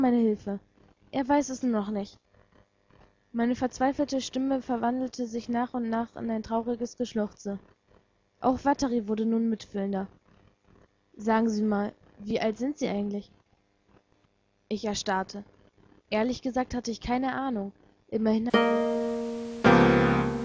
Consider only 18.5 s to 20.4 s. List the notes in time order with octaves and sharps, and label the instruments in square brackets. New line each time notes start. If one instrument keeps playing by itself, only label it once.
[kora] A#3 D#5
[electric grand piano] C#2 F3 B3 [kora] A#3 G4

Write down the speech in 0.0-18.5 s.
meine Hilfe. Er weiß es nur noch nicht. Meine verzweifelte Stimme verwandelte sich nach und nach in ein trauriges Geschluchze. Auch Watari wurde nun mitfühlender. Sagen Sie mal, wie alt sind Sie eigentlich? Ich erstarrte. Ehrlich gesagt hatte ich keine Ahnung. Immerhin